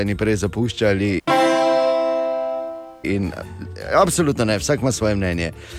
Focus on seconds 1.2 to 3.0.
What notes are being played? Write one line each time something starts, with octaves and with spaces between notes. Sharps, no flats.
C4 E4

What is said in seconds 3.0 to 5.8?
In, eh, absolutno ne, vsak ima svoje mnenje.